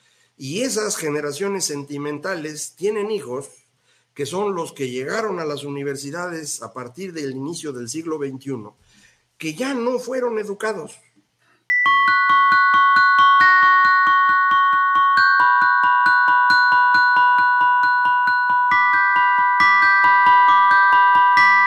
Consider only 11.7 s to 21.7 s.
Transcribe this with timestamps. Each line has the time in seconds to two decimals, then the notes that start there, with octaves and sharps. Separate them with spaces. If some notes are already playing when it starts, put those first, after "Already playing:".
Already playing: B6
11.86 C#6
12.08 F#6
12.29 C#6
12.52 F#6
12.74 C#6
12.96 F#6
13.19 C#6
13.40 F#6 A#6
13.63 C#6
13.85 F#6
14.07 C#6
14.29 F#6
14.51 C#6
14.73 F#6
14.95 C#6
15.17 F#6 G6
15.40 B5
15.62 F#6
15.84 B5
16.06 F#6
16.28 B5
16.50 F#6
16.72 B5
16.94 F#6
17.16 B5
17.38 F#6
17.61 B5
17.83 F#6
18.05 B5
18.27 F#6
18.50 B5
18.71 D6 B6
18.93 G6
19.16 B5
19.38 B5
19.60 D6 B6
19.82 G6
20.04 B5
20.26 B5
20.48 D6
20.71 G6
20.93 B5
21.15 B5
21.37 D6 B6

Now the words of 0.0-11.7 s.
Y esas generaciones sentimentales tienen hijos que son los que llegaron a las universidades a partir del inicio del siglo XXI, que ya no fueron educados.